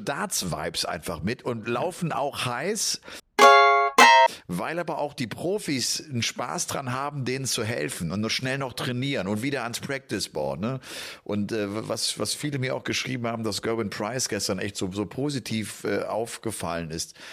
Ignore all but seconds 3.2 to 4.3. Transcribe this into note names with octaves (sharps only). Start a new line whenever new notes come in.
G#4 C#5 F5
C5 E5 G5 A#5